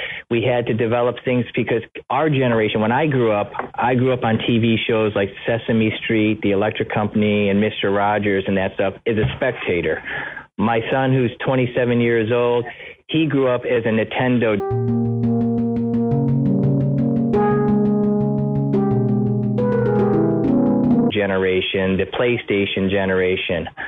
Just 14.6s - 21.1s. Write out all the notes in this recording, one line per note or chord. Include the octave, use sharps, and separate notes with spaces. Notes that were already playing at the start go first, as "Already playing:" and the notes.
Already playing: G4
A#2
A#3
A#2
A#3
A#3
A#3
A#3
A#3
C#3
C#3
G3
C#3
C#3
A#3
A#3
G#3 G#4
C#3
G#3
G#3
G#3
C#3
C#3
C#3
G#3 G4
B2
G#3
B2
G#3
G#3 B4
A#4
B2
G#4
G#3 G4
D#3 E4
G#3
C#4
G#3 B3
G#3
D#3 B3
A#3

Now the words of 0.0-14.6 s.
We had to develop things because our generation, when I grew up, I grew up on TV shows like Sesame Street, The Electric Company, and Mr. Rogers and that stuff as a spectator. My son, who's 27 years old, he grew up as a Nintendo